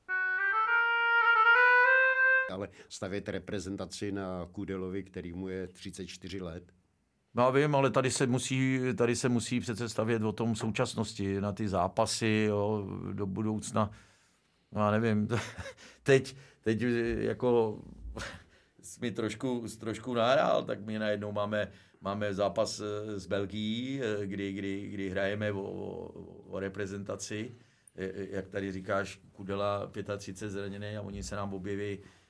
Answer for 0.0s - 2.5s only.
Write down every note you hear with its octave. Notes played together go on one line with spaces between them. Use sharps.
F#4
G4
A4
A#4
A4
A#4
A4
A#4
B4
C5
C5